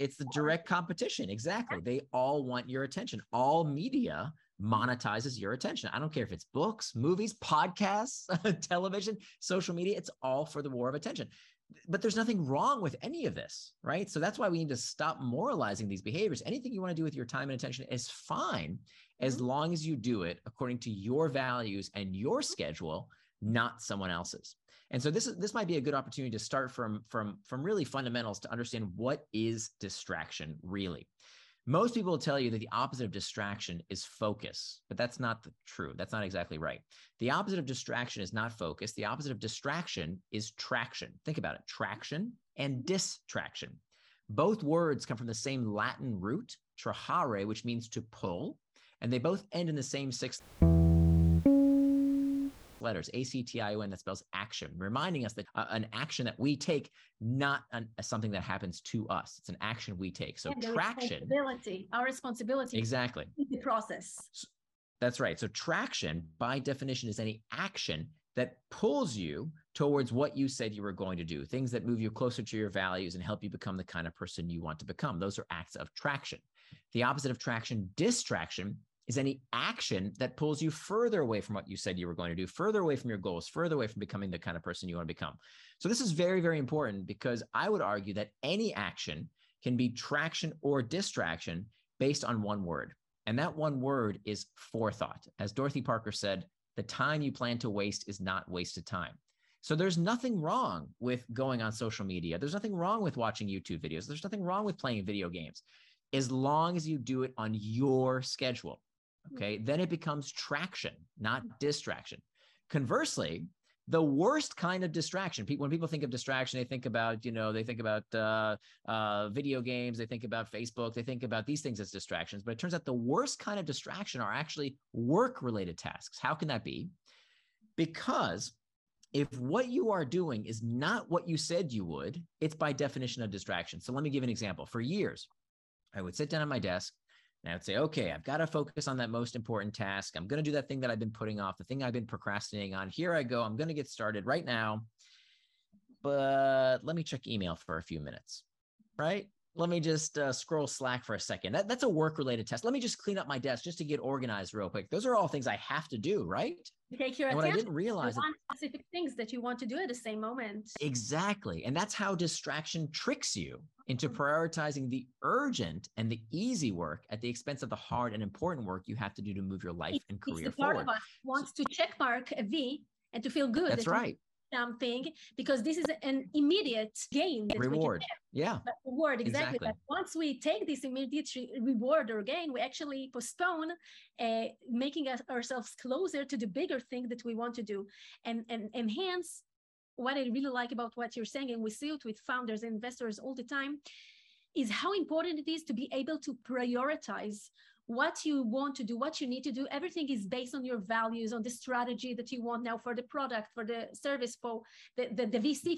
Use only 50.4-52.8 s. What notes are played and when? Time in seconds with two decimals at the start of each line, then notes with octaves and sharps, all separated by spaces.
50.62 E2
51.46 C#4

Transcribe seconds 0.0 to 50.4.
it's the direct competition. Exactly. They all want your attention. All media monetizes your attention. I don't care if it's books movies podcasts television social media it's all for the war of attention. But there's nothing wrong with any of this right? So that's why we need to stop moralizing these behaviors. Anything you want to do with your time and attention is fine as mm-hmm. long as you do it according to your values and your schedule not someone else's. And so this is this might be a good opportunity to start from from from really fundamentals to understand what is distraction really. Most people will tell you that the opposite of distraction is focus, but that's not true. That's not exactly right. The opposite of distraction is not focus. The opposite of distraction is traction. Think about it traction and distraction. Both words come from the same Latin root, trahere, which means to pull, and they both end in the same six